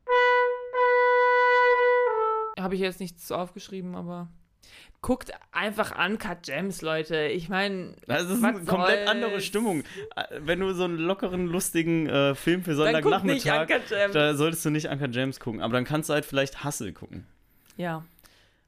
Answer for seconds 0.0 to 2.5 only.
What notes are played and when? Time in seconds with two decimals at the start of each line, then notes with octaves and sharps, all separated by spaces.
0.09 B4
0.75 B4
1.74 B4
2.07 A4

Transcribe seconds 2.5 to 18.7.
Habe ich jetzt nichts so aufgeschrieben, aber guckt einfach Uncut Gems, Leute. Ich meine, das ist eine komplett andere Stimmung. Äh, Wenn du so einen lockeren, lustigen äh, Film für Sonntagnachmittag, Uncut Gems. da solltest du nicht Anker James gucken. Aber dann kannst du halt vielleicht Hustle gucken. Ja.